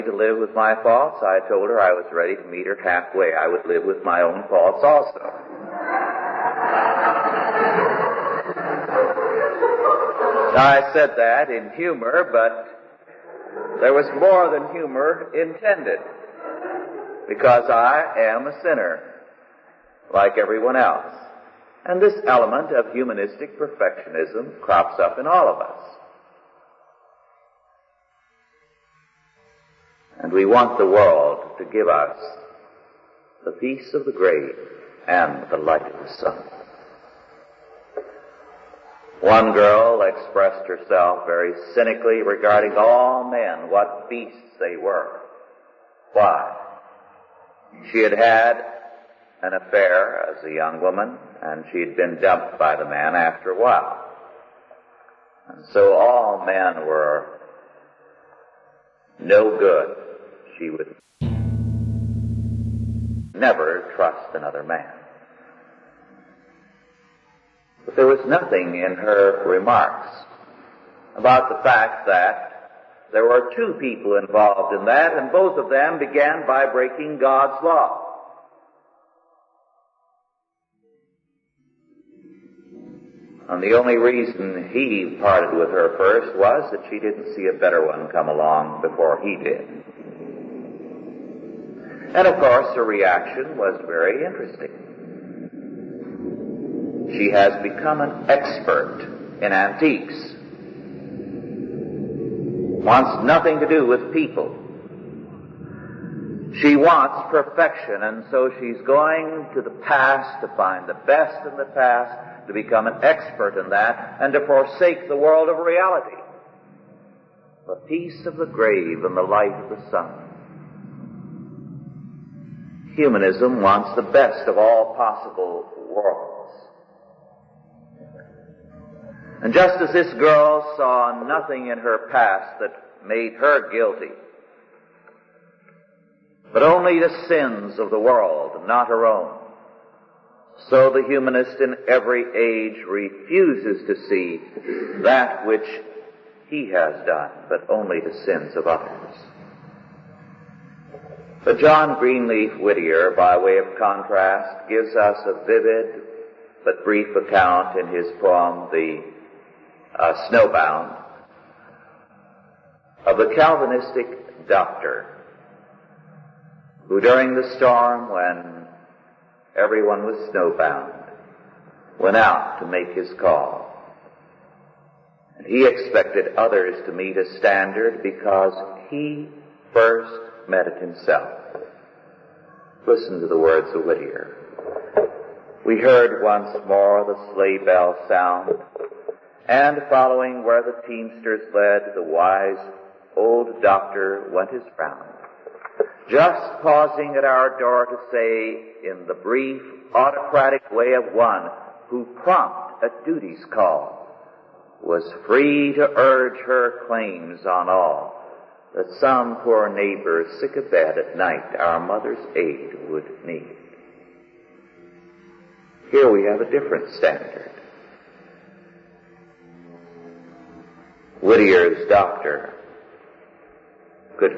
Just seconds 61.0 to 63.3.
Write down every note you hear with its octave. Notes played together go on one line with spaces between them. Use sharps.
D#2 A2 D#3 E3